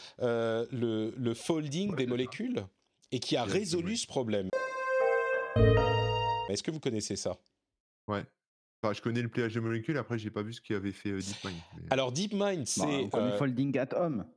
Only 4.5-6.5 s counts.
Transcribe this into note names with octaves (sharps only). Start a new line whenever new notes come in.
C5
A#4 E5 G5
D5 C6
G1 A2 A4 A#4 D#5
B4 F5 A#5